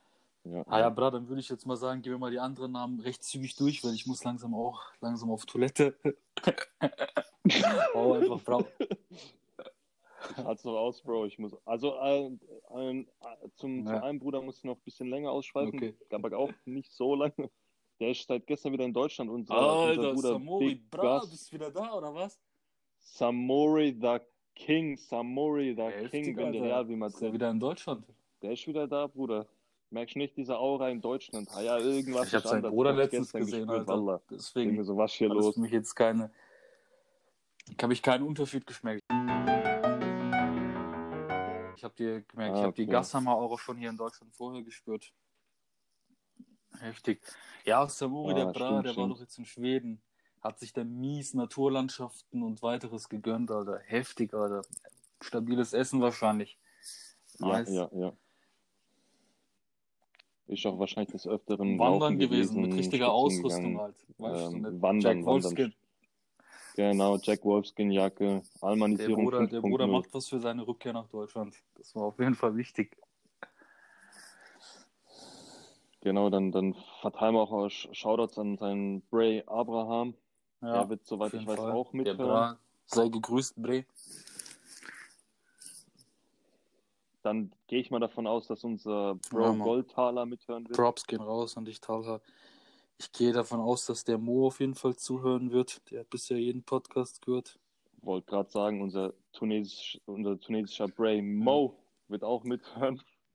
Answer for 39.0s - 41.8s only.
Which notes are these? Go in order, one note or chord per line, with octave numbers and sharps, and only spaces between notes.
B2 A5
C2 A5
A3 G5
A3 F#5
B2 D#5
F#3
B2
F#5
E2
F#3
E2
E2
D#3
F#2 F#5
A3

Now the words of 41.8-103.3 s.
Ich habe die gemerkt, ich Ah, habe die. Gashammer auch schon hier in Deutschland vorher gespürt. Heftig. Ja, Samuri, Ah, der Bra, der war doch jetzt in Schweden. Hat sich da mies Naturlandschaften und weiteres gegönnt, Alter. Heftig, Alter. Stabiles Essen wahrscheinlich. Nice. Ja, ja, ja. Ist auch wahrscheinlich des Öfteren Wandern laufen gewesen, mit richtiger Ausrüstung gegangen. halt. Weißt Ähm, du, mit wandern, Jack Wolfskin. Genau, Jack Wolfskin Jacke, Der Almanisierung Bruder, der Bruder 5.0. macht was für seine Rückkehr nach Deutschland. Das war auf jeden Fall wichtig. Genau, dann, dann verteilen wir auch Sh- Shoutouts an seinen Bray Abraham. Ja, Der wird, soweit ich weiß, Fall. auch Der mithören. Bra, sei gegrüßt, Bre. Dann gehe ich mal davon aus, dass unser Bro Ja, Mann. Goldtaler mithören wird. Props gehen raus an dich, Talha. Ich gehe davon aus, dass der Mo auf jeden Fall zuhören wird. Der hat bisher jeden Podcast gehört. Wollte gerade sagen, unser, tunesisch, unser tunesischer Bray Mo wird auch mithören.